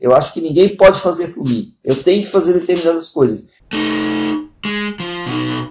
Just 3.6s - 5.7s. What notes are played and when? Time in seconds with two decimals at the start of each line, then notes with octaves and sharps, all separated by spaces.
3.73 A3 D#4
4.65 G#3
5.00 F3
5.26 B2 D#4